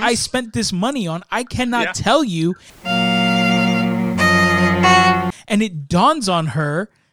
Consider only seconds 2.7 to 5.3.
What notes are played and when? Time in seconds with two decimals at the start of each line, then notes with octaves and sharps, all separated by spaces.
2.85 A#2 F#3 F5
4.17 F#2 F3 D#5
4.82 F#4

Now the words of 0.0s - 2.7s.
I spent this money on? I cannot Yeah. tell you.